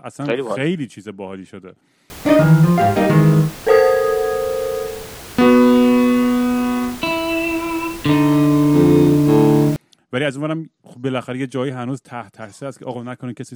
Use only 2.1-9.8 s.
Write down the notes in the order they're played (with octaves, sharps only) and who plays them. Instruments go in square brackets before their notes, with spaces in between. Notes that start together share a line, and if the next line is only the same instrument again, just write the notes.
[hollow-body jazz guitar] D4 D#4 D5 D#5
D#3 E3
F3
G#2 G4 F5
G3 A#3 D#4 G4
D#3 E3 G#3
[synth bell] A4 A#4 C5 F#5 D#6 G#6
[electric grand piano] B3 F#4
[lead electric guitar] E4
D3 D#4
[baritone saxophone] F2
A2